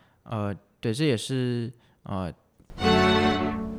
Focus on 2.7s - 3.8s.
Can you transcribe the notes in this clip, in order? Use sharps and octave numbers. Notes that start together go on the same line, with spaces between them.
F#2 D3 F#3 A3 F#5